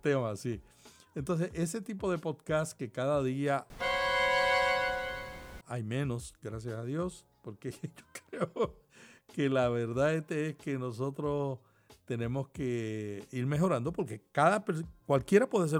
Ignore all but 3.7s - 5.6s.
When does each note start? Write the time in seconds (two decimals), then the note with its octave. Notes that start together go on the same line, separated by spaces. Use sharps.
3.80 C5 C#5 F#5 B5 C6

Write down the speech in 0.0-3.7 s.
tema, sí. Entonces, ese tipo de podcast que cada día